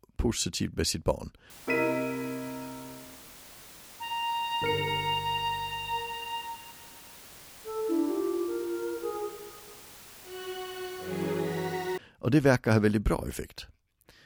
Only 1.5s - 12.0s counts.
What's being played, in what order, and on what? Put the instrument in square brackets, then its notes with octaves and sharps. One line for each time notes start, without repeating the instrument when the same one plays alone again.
[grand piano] C3 E4 A#4 D#5 B6 D#7
[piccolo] A#5
[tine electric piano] G1 A#4 C#7
[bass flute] A4
[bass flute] D4 [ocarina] E4
[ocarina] F4 [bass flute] G4
[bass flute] A#4
G#4
[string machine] F#4 F#6
F#2 E3 F#3 G#4
F#4 F#5 A#5 A#6 B6